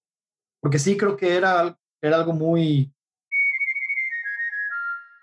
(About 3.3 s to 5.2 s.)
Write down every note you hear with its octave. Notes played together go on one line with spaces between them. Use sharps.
C#7
C7
C#7
C7
C#7
C7
C#7
C7
A#6
G#6
A#6
G#6
F6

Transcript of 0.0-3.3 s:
Porque sí creo que era, era algo muy,